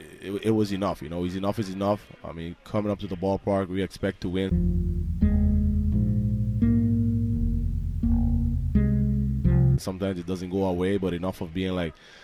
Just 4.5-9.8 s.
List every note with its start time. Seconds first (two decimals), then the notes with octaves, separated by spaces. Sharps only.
4.51 F1 D#2 F3
5.21 F1 D#2 G#3
5.92 A#1 G#2
6.62 A#1 G#2 A#3
7.33 F1 D#2
8.03 F1 D#2 A#3
8.75 C2 C3 G#3
9.44 C2 C3 F3